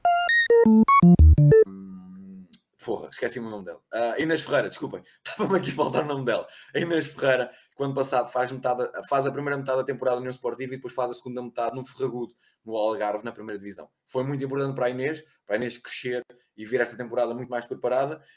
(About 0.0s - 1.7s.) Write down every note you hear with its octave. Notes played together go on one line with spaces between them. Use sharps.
F5
A#6
A#4
A3
C#6
F3
D#2
D3
A4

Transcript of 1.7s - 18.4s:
Forra, esqueci-me o nome dela. Uh, Inês Ferreira, desculpem, estava-me aqui a faltar o nome dela. Inês Ferreira, quando passado, faz, metade, faz a primeira metade da temporada no União Esportiva e depois faz a segunda metade no Ferragudo, no Algarve, na primeira divisão. Foi muito importante para a Inês, para a Inês crescer e vir esta temporada muito mais preparada.